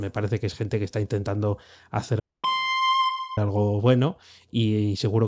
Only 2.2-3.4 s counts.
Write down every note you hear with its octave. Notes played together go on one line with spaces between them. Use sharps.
C6